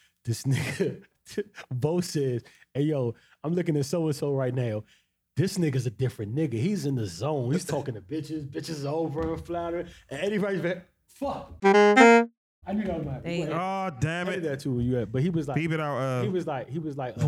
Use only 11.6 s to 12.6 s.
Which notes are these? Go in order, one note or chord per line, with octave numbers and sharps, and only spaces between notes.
G3
G#3
C4
A#3